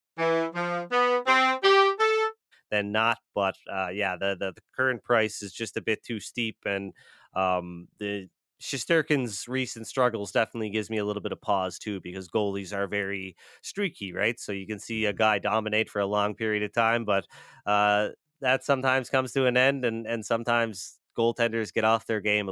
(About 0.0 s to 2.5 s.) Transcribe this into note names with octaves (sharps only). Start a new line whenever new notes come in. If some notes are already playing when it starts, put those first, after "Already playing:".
E3
F3
B3
C4
G4
A4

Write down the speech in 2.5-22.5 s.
than not. But uh, yeah, the, the, the current price is just a bit too steep, and um, the Shesterkin's recent struggles definitely gives me a little bit of pause too, because goalies are very streaky, right? So you can see a mm-hmm. guy dominate for a long period of time, but uh, that sometimes comes to an end, and and sometimes goaltenders get off their game a